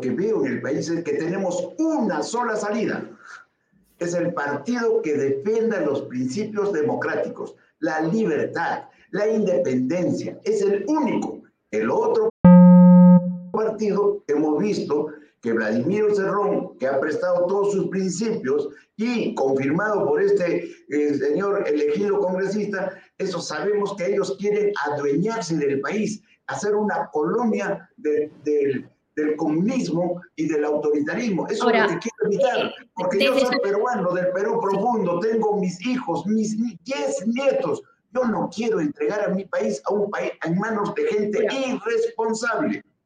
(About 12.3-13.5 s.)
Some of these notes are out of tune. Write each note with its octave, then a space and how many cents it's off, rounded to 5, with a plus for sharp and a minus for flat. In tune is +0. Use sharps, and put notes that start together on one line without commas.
F3 +45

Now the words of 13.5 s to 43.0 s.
partido, hemos visto que Vladimir Cerrón, que ha prestado todos sus principios y confirmado por este eh, señor elegido congresista, eso sabemos que ellos quieren adueñarse del país, hacer una colonia de- del- del comunismo y del autoritarismo. Eso Ahora, es lo que quiero evitar, eh, porque yo soy peruano del Perú profundo, tengo mis hijos, mis 10 nietos. Yo no quiero entregar a mi país a un país en manos de gente Mira. irresponsable.